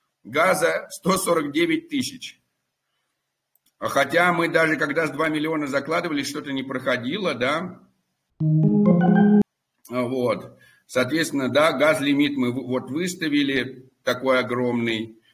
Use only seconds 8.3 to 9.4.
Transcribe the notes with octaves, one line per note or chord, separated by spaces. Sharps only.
D#3
G#3
F3 C5
F#5
G#3
G5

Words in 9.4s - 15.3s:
вот. Соответственно, да, газ-лимит мы вот выставили такой огромный,